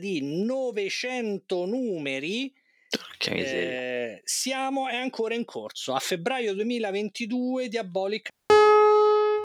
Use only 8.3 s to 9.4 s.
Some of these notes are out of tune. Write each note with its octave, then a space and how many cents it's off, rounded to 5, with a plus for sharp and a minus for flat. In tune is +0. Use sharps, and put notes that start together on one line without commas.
G#4 +30